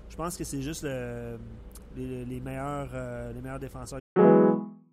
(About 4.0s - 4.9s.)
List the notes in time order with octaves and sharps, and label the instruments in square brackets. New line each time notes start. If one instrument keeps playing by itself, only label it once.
[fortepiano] F#3
G#3
B3
E3